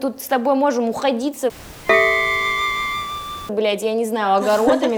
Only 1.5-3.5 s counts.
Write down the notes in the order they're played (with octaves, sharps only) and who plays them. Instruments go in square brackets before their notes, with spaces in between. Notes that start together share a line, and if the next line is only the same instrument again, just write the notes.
[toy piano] G4 A4 E5 [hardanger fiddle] C6 [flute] D6 [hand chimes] B6 C#7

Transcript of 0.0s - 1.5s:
тут с тобой можем уходиться,